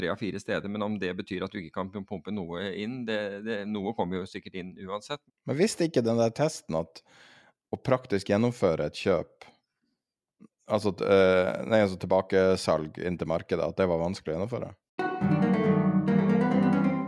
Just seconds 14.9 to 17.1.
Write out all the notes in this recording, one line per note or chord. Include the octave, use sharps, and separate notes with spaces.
F#4
G2 D#3 F#3
D4
A#3
A3
G2 D#3 F#3
G2 E3 G3 A#3
A3
A#3
B3
G2 E3 G3 C4
B3
C#4
C4